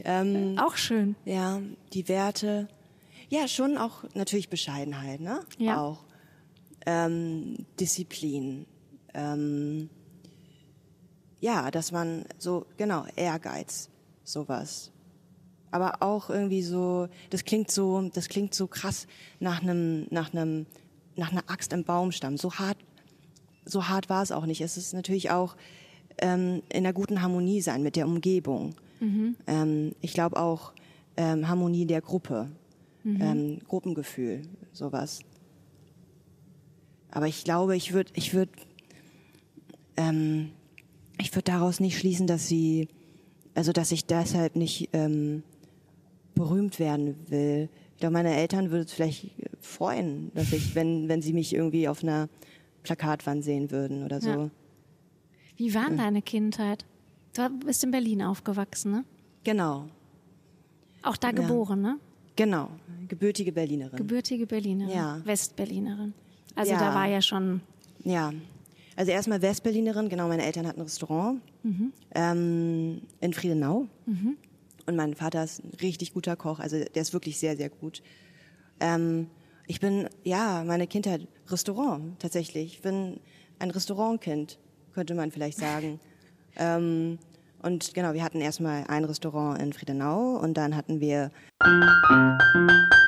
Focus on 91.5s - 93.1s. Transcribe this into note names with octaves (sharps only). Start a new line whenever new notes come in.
F6
F3 G6
G6
F6
D#6
C3 F6
G6
F3
G6
G6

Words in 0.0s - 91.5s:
Ähm, auch schön. Ja, die Werte. Ja, schon auch natürlich Bescheidenheit, ne? Ja. Auch. Ähm, Disziplin. Ähm, ja, dass man so, genau, Ehrgeiz, sowas aber auch irgendwie so, das klingt so, das klingt so krass nach einem, nach einem, nach einer Axt im Baumstamm. So hart, so hart war es auch nicht. Es ist natürlich auch ähm, in einer guten Harmonie sein mit der Umgebung. Mhm. Ähm, ich glaube auch ähm, Harmonie der Gruppe, mhm. ähm, Gruppengefühl, sowas. Aber ich glaube, ich würde, ich würde, ähm, ich würde daraus nicht schließen, dass sie, also dass ich deshalb nicht ähm, berühmt werden will. Ich glaube, meine Eltern würden es vielleicht freuen, dass ich, wenn, wenn sie mich irgendwie auf einer Plakatwand sehen würden oder so. Ja. Wie war ja. deine Kindheit? Du bist in Berlin aufgewachsen, ne? Genau. Auch da geboren, ja. ne? Genau. Gebürtige Berlinerin. Gebürtige Berlinerin. Ja. Westberlinerin. Also da war ja schon. Ja. Also erstmal Westberlinerin, genau, meine Eltern hatten ein Restaurant mhm. ähm, in Friedenau. Mhm. Und mein Vater ist ein richtig guter Koch, also der ist wirklich sehr, sehr gut. Ähm, ich bin, ja, meine Kindheit Restaurant tatsächlich. Ich bin ein Restaurantkind, könnte man vielleicht sagen. ähm, und genau, wir hatten erstmal ein Restaurant in Friedenau und dann hatten wir